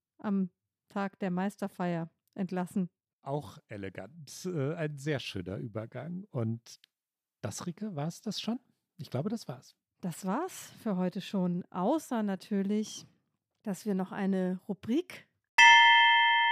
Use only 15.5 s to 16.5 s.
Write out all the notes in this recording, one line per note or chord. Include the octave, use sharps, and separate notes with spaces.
A#5 A6 B6 C7 E7 G7